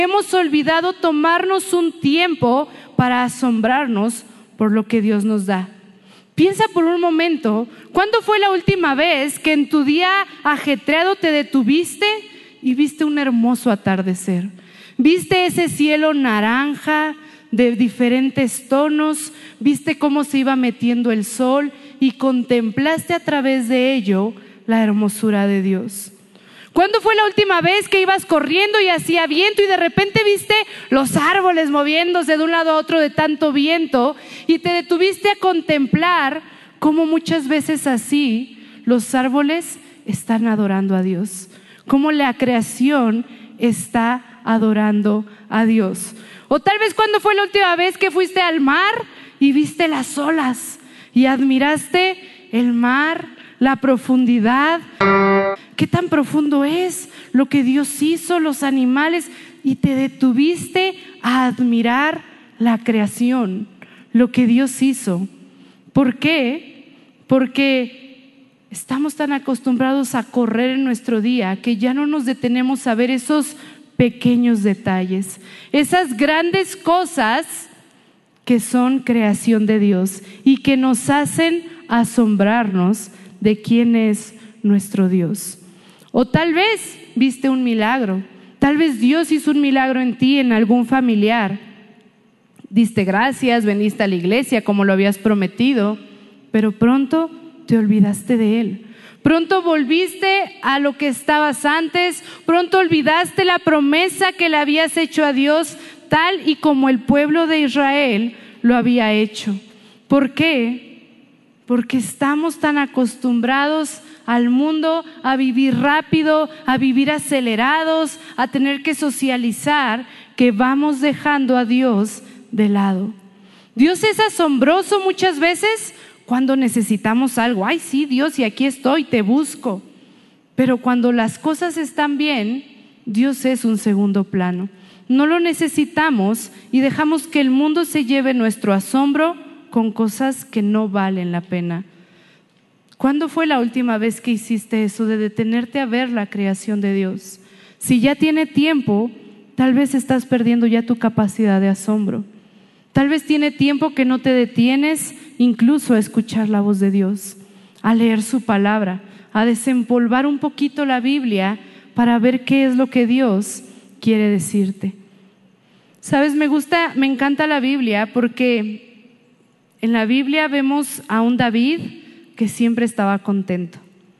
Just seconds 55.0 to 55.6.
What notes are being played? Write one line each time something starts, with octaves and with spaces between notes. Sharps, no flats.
G3